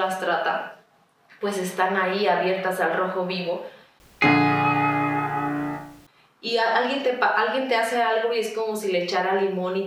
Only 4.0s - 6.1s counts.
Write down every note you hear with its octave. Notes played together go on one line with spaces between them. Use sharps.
A#1 D3 G#4 C7